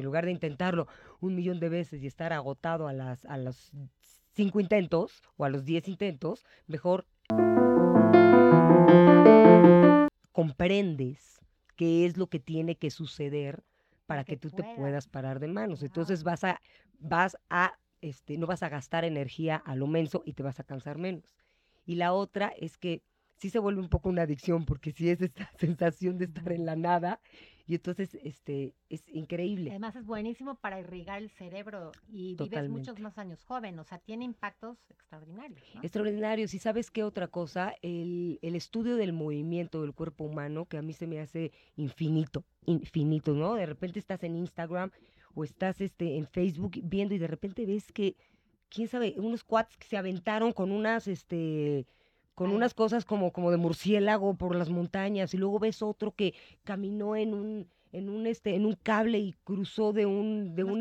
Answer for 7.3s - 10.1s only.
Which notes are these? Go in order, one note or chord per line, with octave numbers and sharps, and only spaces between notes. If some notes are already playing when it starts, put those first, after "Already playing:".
Already playing: A2
F4
B3
F3
A2
F4
B3
E3
F3
F3
D4
A3
F3
F3
D4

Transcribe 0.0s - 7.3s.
Y en lugar de intentarlo un millón de veces y estar agotado a, las, a los cinco intentos o a los diez intentos, mejor